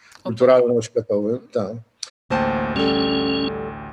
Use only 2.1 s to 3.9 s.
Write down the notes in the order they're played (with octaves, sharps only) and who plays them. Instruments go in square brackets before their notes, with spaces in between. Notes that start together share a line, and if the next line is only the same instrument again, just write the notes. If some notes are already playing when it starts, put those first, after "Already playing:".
[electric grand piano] A1 D2 G5 [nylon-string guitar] A#3 C5 A5
[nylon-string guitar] G3 A4 [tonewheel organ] C#4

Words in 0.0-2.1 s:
kulturalno-oświatowym. Tak.